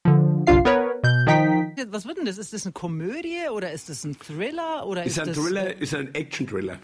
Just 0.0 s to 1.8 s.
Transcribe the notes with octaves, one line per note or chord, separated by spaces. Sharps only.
D3 F3
G1 C2 D4 F4 F5 C7
B3 A#4 B4 C#5
B2 G6
D#3 F3 D#4 G5 B6